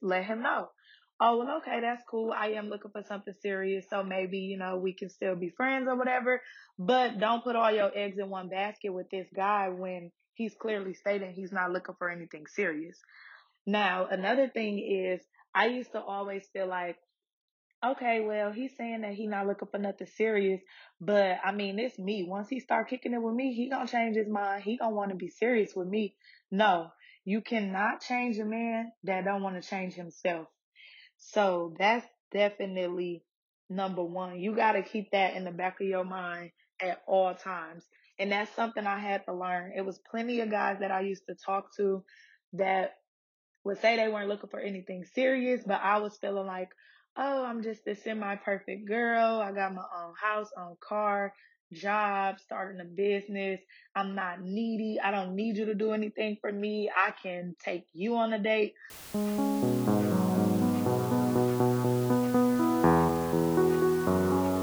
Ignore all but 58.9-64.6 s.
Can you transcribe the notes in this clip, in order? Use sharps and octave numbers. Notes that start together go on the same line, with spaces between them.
G#3
C#4
B2
G#2
F#3
G#2
B3
B2
B3
B2
B2
B2
B3
B3
E4
E2
E2
E2
F#4
F#4
F#2
C#4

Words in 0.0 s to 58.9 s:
let him know. Oh, well, okay, that's cool. I am looking for something serious. So maybe, you know, we can still be friends or whatever, but don't put all your eggs in one basket with this guy when he's clearly stating he's not looking for anything serious. Now, another thing is I used to always feel like, okay, well, he's saying that he's not looking for nothing serious, but I mean, it's me. Once he start kicking it with me, he gonna change his mind. He gonna want to be serious with me. No, you cannot change a man that don't want to change himself. So that's definitely number one. You got to keep that in the back of your mind at all times. And that's something I had to learn. It was plenty of guys that I used to talk to that would say they weren't looking for anything serious, but I was feeling like, oh, I'm just a semi perfect girl. I got my own house, own car, job, starting a business. I'm not needy. I don't need you to do anything for me. I can take you on a date,